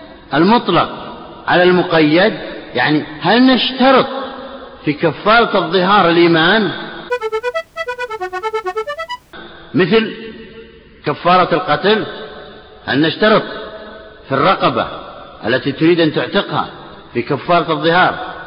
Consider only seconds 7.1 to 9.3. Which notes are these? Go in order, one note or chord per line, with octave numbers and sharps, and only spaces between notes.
B4
A4
A4
B4
E5
E5
B4
B4
A4
F#4
F#4
A4
A4
F#4
A4
D5
E5
B5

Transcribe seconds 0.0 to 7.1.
المطلق على المقيد؟ يعني هل نشترط في كفارة الظهار الإيمان